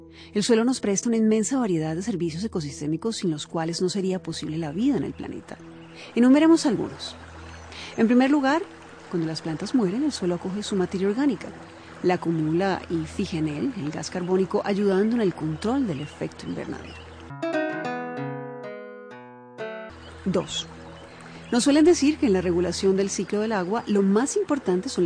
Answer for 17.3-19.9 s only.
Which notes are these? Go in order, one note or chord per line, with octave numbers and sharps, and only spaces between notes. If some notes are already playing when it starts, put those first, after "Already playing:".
Already playing: C#3
E4
D#4 F#4
E3 G#3
B3
C#3
G#3
B2
F#3 A3